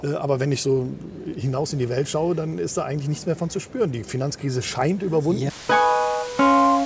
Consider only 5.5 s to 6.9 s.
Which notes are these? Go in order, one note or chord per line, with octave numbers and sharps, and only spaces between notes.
B4 D#5 G#5 C#6
C#4 F5 C6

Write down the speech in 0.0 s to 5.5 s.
Äh, aber wenn ich so hinaus in die Welt schaue, dann ist da eigentlich nichts mehr von zu spüren. Die Finanzkrise scheint überwunden ja.